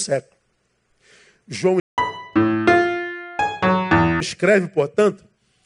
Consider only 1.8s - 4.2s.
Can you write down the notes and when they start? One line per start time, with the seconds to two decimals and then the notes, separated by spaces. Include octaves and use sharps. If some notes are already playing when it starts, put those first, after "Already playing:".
1.98 B5
2.36 A2
2.67 F4
3.39 G#5
3.62 F#3
3.91 E2